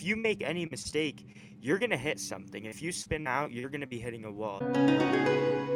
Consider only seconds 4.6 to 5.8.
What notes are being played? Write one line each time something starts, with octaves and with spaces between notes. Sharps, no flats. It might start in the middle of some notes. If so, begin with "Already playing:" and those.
Already playing: C#3 B3
C#4
D#4
F#4
G#4
B4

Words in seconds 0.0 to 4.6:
you make any mistake you're going to hit something. If you spin out you're going to be hitting a wall.